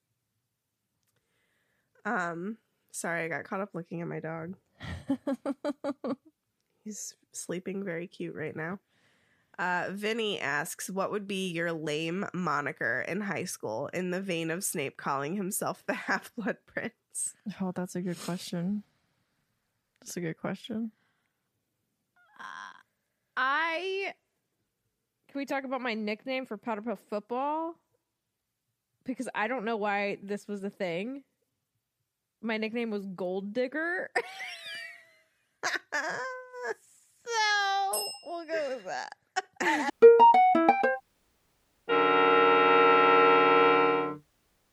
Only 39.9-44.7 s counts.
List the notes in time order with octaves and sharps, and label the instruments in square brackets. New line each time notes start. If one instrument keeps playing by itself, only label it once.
[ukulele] A#4
A#5
F#5
E4
G5
C5
[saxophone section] F#2 D3 A#4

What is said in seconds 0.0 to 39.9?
Um, sorry, I got caught up looking at my dog. He's sleeping very cute right now. Uh, Vinny asks, "What would be your lame moniker in high school?" In the vein of Snape calling himself the Half Blood Prince. Oh, that's a good question. That's a good question. Uh, I can we talk about my nickname for Powderpuff football? Because I don't know why this was a thing. My nickname was Gold Digger. so we'll go with that.